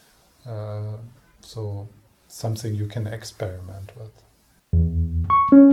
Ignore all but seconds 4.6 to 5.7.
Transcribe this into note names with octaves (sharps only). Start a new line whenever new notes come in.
E2
C#6
C#4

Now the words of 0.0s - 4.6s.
Uh, so something you can experiment with.